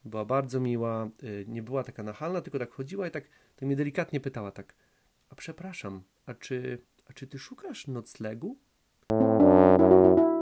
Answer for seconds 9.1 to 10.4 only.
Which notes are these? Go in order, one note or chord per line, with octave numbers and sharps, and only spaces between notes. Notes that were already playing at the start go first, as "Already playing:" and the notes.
Already playing: A2
C4
F#2 D4
F#2 E4
F#4
E4
E4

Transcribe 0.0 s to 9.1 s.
Była bardzo miła, y, nie była taka nachalna, tylko tak chodziła i tak, tak mnie delikatnie pytała tak, a przepraszam, a czy, czy ty szukasz noclegu?